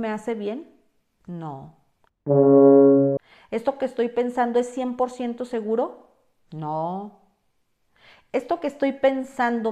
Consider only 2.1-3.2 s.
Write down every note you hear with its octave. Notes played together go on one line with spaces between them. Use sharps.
C#3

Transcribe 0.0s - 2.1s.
me hace bien? No.